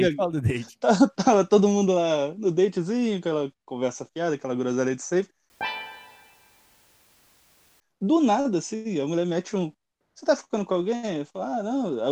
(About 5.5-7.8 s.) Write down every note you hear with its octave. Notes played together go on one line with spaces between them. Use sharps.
G5 A5 B5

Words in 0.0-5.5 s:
Date, fala do date. Tava, tava, todo mundo lá no datezinho, aquela conversa fiada, aquela groselha de sempre.